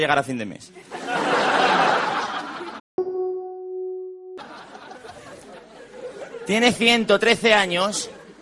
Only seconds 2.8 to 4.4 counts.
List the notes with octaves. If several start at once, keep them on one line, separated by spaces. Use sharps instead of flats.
F#4